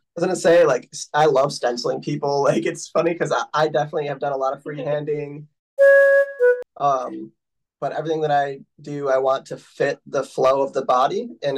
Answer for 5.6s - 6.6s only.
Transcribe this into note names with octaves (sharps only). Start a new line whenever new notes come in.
C#5
B4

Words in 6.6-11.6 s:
Um, but everything that I do, I want to fit the flow of the body and